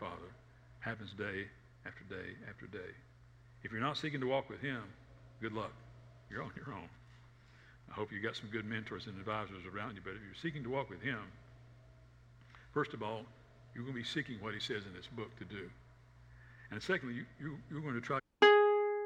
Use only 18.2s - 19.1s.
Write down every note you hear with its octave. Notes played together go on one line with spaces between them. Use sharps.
G#4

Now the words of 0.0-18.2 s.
father happens day after day after day. If you're not seeking to walk with him, good luck. You're on your own. I hope you've got some good mentors and advisors around you, but if you're seeking to walk with him, first of all, you're going to be seeking what he says in this book to do. And secondly, you, you, you're going to try